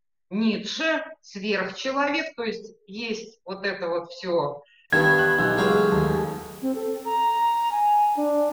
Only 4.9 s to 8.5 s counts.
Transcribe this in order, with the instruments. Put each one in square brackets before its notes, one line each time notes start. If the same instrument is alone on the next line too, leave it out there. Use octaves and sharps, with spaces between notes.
[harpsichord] G2 D#3 [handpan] B3 G4 B4 [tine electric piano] G#6
[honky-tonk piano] F#6
[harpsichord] B1 [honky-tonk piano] E3 E6 G6 [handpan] D#4 G4
[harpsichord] C#2 F#3 F5 [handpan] G#3
[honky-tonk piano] A3 [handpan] G#4
[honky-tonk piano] D#2 A3
[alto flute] C4
A4
A#5
G#5
D4